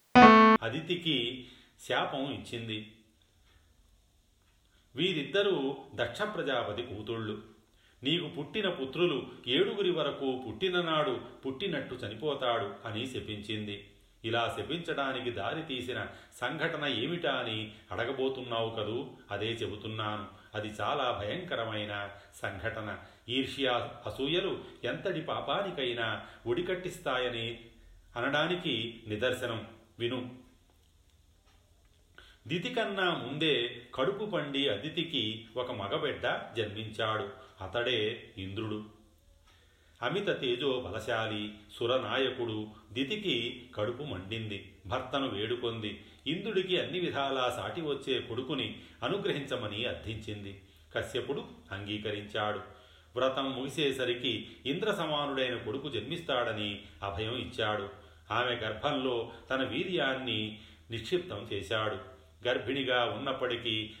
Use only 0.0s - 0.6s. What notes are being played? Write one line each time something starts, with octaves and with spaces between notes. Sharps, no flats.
B3
A3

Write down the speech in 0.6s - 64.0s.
అదితికి శాపం ఇచ్చింది. వీరిద్దరూ దక్ష ప్రజాపతి కూతుళ్ళు. నీకు పుట్టిన పుత్రులు ఏడుగురి వరకు పుట్టిననాడు పుట్టినట్టు చనిపోతాడు అని శపించింది. ఇలా శపించడానికి దారి తీసిన సంఘటన ఏమిటా అని అడగబోతున్నావు కదూ? అదే చెబుతున్నాను. అది చాలా భయంకరమైన సంఘటన. ఈర్ష్యా అసూయలు ఎంతటి పాపానికైనా ఒడికట్టిస్తాయని అనడానికి నిదర్శనం. విను. దితి కన్నా ముందే కడుపు పండి అదితికి ఒక మగబిడ్డ జన్మించాడు. అతడే ఇంద్రుడు. అమిత తేజో బలశాలి సురనాయకుడు. దితికి కడుపు మండింది భర్తను వేడుకొంది. ఇంద్రుడికి అన్ని విధాలా సాటి వచ్చే కొడుకుని అనుగ్రహించమని అర్థించింది. కశ్యపుడు అంగీకరించాడు. వ్రతం ముగిసేసరికి ఇంద్ర సమానుడైన కొడుకు జన్మిస్తాడని అభయం ఇచ్చాడు. ఆమె గర్భంలో తన వీర్యాన్ని నిక్షిప్తం చేశాడు. గర్భిణిగా ఉన్నప్పటికీ